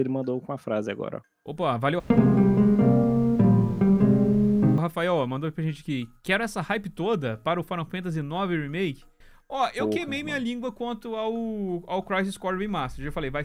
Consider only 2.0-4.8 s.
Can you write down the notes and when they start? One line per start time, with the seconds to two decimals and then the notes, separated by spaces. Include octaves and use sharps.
2.10 A#3
2.17 C3 F3 G#3
2.37 G3
2.57 G#3
2.79 C3 G3 A#3
3.39 A#2 F3 G3
3.81 G3
4.00 C3 G3 G#3
4.62 C3 D#3